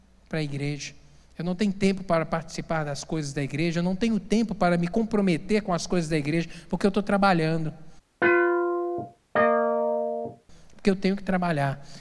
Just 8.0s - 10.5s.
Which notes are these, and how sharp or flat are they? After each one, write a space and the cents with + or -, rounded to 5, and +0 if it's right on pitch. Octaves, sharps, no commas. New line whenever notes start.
F4 +0 B4 +30
A#3 -15 D#5 -30